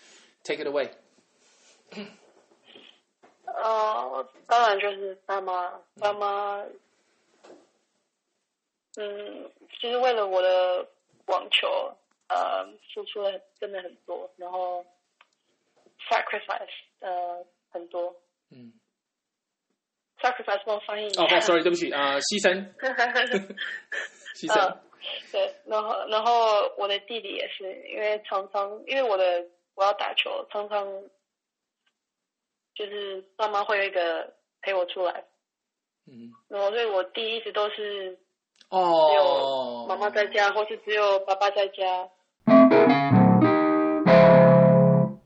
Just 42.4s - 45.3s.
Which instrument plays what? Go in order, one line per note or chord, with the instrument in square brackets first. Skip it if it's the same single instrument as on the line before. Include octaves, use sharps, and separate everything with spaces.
[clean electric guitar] A3 C4 E5
E4 G#4 A#4 B4
C#4 F5
A#2 F#3 A3
D#4 G4
C#2 F3 G#3 B4 C5 E5